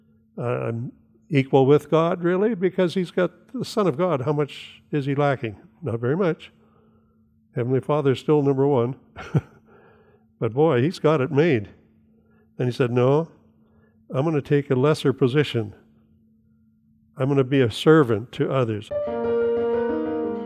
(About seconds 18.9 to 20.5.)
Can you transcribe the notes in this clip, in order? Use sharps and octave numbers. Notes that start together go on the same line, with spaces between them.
D5
A#3
A#4
A#4
A#3
B4
D#4
A#3
G#3